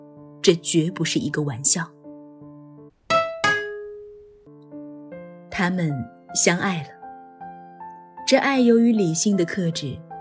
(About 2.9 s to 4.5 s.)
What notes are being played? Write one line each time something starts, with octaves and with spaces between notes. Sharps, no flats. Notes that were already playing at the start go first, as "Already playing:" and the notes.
E5
G#4